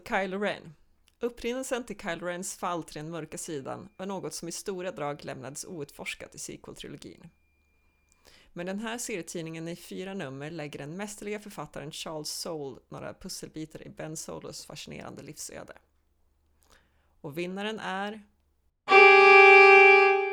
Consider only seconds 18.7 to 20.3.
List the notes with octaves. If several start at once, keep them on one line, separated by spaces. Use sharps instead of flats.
G4 G#4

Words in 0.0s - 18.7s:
of Kylo Ren. Upprinnelsen till Kylo Rens fall till den mörka sidan var något som i stora drag lämnades outforskat i sequel-trilogin. Men den här serietidningen i fyra nummer lägger den mästerliga författaren Charles Soule några pusselbitar i Ben Solos fascinerande livsöde. Och vinnaren är